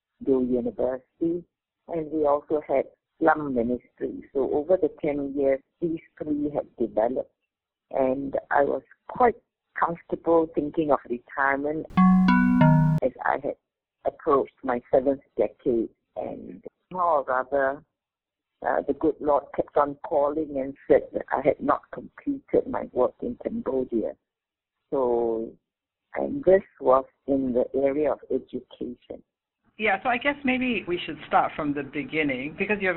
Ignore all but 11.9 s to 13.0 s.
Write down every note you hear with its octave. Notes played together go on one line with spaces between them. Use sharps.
F#3
B3
D#3